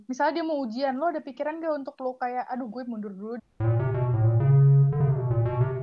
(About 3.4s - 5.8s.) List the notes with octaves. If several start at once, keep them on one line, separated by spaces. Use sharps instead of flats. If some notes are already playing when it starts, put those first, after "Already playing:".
A2
A#2
C3
B2
A2
A#2
C#3
D3
C#3
C3
B2
A#2
B2
C3